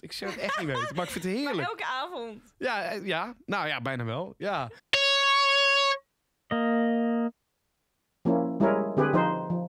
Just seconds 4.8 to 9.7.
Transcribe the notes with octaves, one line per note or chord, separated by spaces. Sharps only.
C#5
A#3 D#5
F3 A#3 C#4 E4
G3 G#3 E4 G#4 A#4 C#5
D3 C4 G4 G#4 B4
F3 D#4 C5
F3